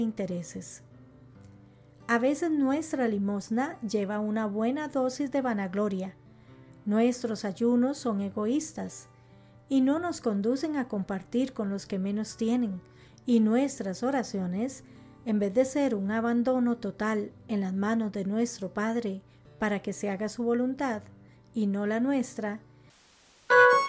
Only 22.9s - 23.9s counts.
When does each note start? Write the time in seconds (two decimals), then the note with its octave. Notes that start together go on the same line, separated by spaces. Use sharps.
23.50 B4 C#5 F#6
23.69 C#6